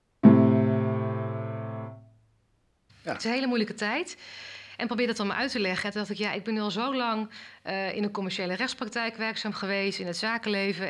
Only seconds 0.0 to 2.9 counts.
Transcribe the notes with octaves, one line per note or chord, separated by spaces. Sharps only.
A2 C3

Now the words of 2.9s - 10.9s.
Ja. Het is een hele moeilijke tijd. En probeer dat dan maar uit te leggen. En toen dacht ik, ja, ik ben nu al zo lang uh, in een commerciële rechtspraktijk werkzaam geweest, in het zakenleven.